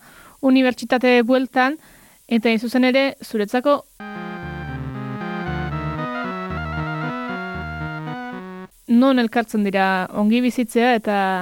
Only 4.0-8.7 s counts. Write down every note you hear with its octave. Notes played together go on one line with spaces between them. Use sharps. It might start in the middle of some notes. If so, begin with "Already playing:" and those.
Already playing: G#3 G5
F3
D2
C3
G#3
F3 G5
D2 F#5
D#3 E5
B3 D#5
F5
F#3 E5
D#2 E5
F5
E5
F5
D#3 E5
F5
E5
B3 F5
E5
F#3 F5
D#2
D#3
B3 F#5
F#3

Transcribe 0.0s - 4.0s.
unibertsitate bueltan, eta izuzen ere, zuretzako